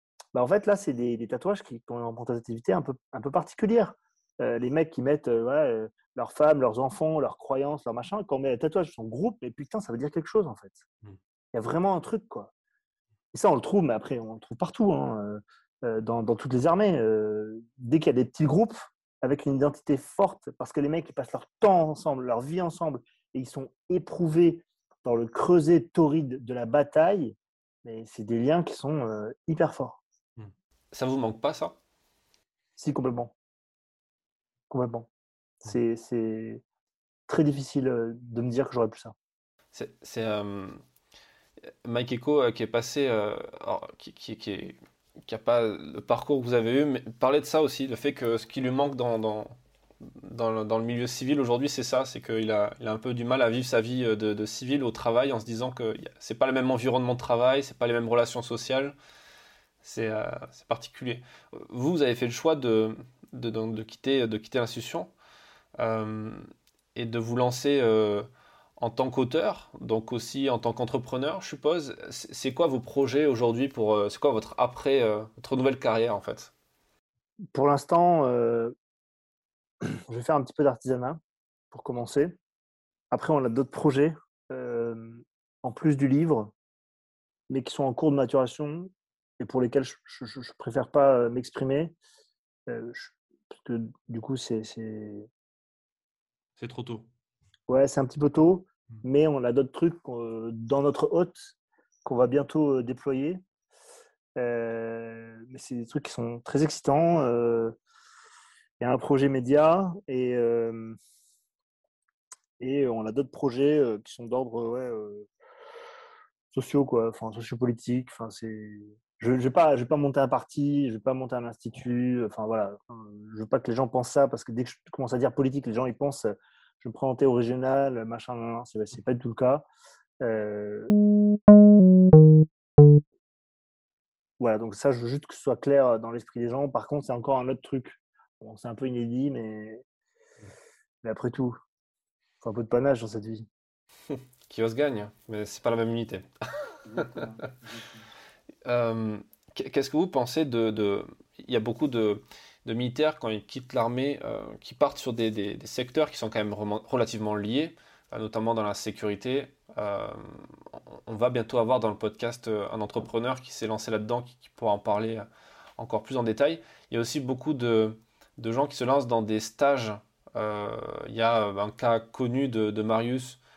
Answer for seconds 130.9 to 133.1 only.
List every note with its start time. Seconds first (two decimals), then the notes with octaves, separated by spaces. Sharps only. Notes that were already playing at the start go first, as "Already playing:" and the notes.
Already playing: G#3
131.48 G#3
131.80 F#3
132.13 D#3
132.78 D3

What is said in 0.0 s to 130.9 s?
bah en fait là c'est des, des, tatouages qui, ont une représentativité un peu, un peu particulière. Euh, les mecs qui mettent voilà, leurs femmes, leurs enfants, leurs croyances, leurs machins, quand on met un tatouage sur son groupe, mais putain ça veut dire quelque chose en fait. Hmm. Il y a vraiment un truc quoi. Et ça on le trouve, mais après on le trouve partout, hein, dans, dans, toutes les armées. dès qu'il y a des petits groupes avec une identité forte, parce que les mecs ils passent leur temps ensemble, leur vie ensemble, et ils sont éprouvés dans le creuset torride de la bataille, mais c'est des liens qui sont euh, hyper forts. Hmm. Ça vous manque pas, ça? Si, complètement. Complètement. Hmm. C'est très difficile euh, de me dire que j'aurais plus ça. C'est euh, Mike Echo qui est passé, qui, qui, qui, qui a pas le parcours que vous avez eu, mais parler de ça aussi, le fait que ce qui lui manque dans, dans dans le, dans le, milieu civil aujourd'hui, c'est ça, c'est qu'il a, il a un peu du mal à vivre sa vie de, de civil au travail en se disant que c'est pas le même environnement de travail, c'est pas les mêmes relations sociales, c'est euh, particulier. Vous, vous avez fait le choix de, de, de quitter, de quitter l'institution euh, et de vous lancer euh, en tant qu'auteur, donc aussi en tant qu'entrepreneur, je suppose. C'est quoi vos projets aujourd'hui pour, euh, c'est quoi votre après, euh, votre nouvelle carrière en fait? Pour l'instant, je vais faire un petit peu d'artisanat pour commencer. Après, on a d'autres projets euh, en plus du livre, mais qui sont en cours de maturation et pour lesquels je ne préfère pas euh, m'exprimer. Euh, parce que du coup, c'est. C'est trop tôt. Ouais, c'est un petit peu tôt, hmm. mais on a d'autres trucs dans notre hôte qu'on va bientôt déployer. mais c'est des trucs qui sont très excitants il y a un projet média et, euh, on a d'autres projets euh, qui sont d'ordre ouais, euh, sociaux, quoi, enfin. Enfin, c'est, je ne vais, pas, je vais pas monter un parti, je ne vais pas monter un institut. Enfin voilà, je veux pas que les gens pensent ça parce que dès que je commence à dire politique, les gens ils pensent je me présenter au régional, machin, non, c'est pas du tout le cas.